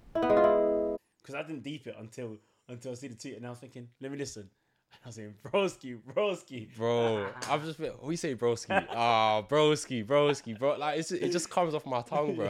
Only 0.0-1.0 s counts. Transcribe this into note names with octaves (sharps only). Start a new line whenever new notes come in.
E4
B3
G#3
F4
E4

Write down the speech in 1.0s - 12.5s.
because I didn't deep it until until I see the tweet, and I was thinking, let me listen. And I was saying, Broski, Broski. Bro, I've just been. We say broski. Ah, broski, broski, bro. Like it's, it just comes off my tongue, bro.